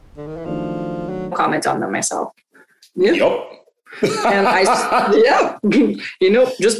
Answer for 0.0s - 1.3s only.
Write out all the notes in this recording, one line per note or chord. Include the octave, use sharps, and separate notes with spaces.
D3
D#3
E3
D#3 F3 F#3 A3 D4
F#3